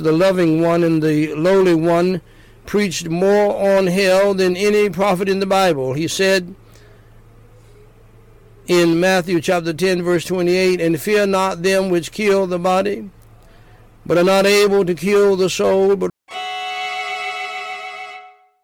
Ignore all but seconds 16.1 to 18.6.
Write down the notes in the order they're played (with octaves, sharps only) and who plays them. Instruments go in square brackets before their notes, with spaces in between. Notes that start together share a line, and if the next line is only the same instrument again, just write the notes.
[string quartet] G#4 E5 F#5 C#6